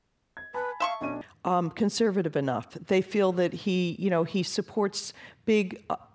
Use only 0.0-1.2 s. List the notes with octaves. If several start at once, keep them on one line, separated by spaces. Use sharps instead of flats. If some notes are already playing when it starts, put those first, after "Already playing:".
G#6
B4 G#5 A5 B5
E5 F5 A5 C6 C#6
B1 C#4 D4 D#7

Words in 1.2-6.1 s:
Um, conservative enough. They feel that he, you know, he supports big, uh,